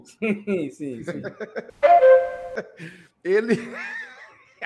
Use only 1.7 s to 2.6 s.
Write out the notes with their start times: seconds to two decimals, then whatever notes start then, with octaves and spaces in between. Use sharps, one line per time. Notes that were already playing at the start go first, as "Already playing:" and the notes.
1.83 D5
1.88 F5
2.01 C5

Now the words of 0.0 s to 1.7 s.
Sim, sim, sim.